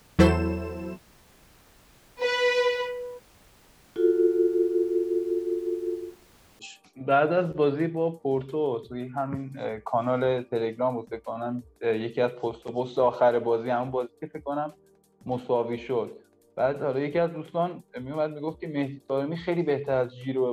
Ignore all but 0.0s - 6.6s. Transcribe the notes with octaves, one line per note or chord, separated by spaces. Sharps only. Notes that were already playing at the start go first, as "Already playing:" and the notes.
E2 F#3 E4 A4 C5 E7
B4
F4 F#4 A4